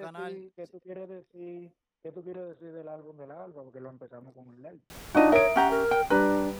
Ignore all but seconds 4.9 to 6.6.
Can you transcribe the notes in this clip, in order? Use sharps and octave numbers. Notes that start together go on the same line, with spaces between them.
D4 D#4 F4 F#4 D#5
A#4 C#5 E5 D#6 D7
C#4 G4 F#5 A#5
A#4
G5
G3 D4 B4 A#5 F#6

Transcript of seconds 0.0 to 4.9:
canal. ¿Qué tú quieres decir? ¿Qué tú quieres decir del álbum del Alba? Porque lo empezamos con el de él.